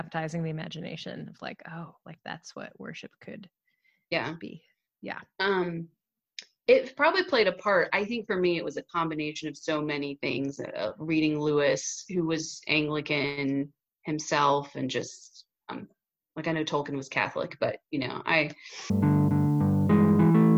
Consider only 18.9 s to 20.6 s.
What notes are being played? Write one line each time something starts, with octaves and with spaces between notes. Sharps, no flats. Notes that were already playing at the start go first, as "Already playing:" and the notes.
Already playing: G2 A3
D3
D3
G2
E3 G#3
E3
A3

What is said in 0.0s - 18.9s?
baptizing the imagination of like, oh, like that's what worship could yeah be. Yeah. Um it probably played a part. I think for me it was a combination of so many things. Uh, reading Lewis, who was Anglican himself and just um like I know Tolkien was Catholic, but you know, I